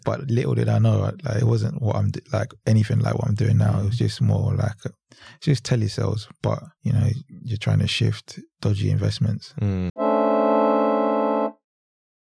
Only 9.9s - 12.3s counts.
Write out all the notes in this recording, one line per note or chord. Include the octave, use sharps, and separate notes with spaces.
A3 C#4 D4 C5 E5